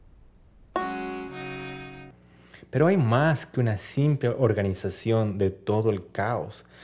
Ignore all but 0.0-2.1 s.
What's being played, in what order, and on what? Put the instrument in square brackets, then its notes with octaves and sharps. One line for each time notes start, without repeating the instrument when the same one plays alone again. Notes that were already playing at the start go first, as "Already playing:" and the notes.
[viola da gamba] F#3 G#3 C#4 [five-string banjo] F#4
[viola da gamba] C#3 F#3 D#4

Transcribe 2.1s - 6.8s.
Pero hay más que una simple organización de todo el caos.